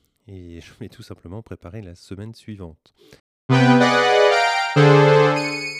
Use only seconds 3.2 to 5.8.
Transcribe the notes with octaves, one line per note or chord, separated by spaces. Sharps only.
C3 B3 B4 G5
G#4 B4 D5 D#5 F#5 F#6
F5 G5 A#5 D7
D3 D4 G#4 A4 C5
C#7 D#7